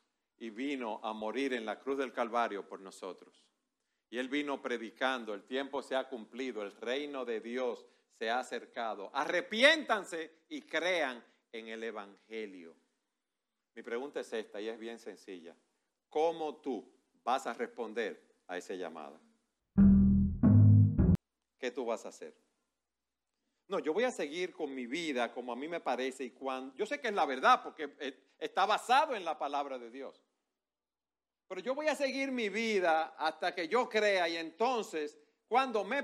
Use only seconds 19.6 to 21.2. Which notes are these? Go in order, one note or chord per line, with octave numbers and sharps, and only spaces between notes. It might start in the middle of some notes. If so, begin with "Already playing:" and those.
E1 C#2 G3
G#2 D#3 G#3 B3
B1 F2 E3 F#3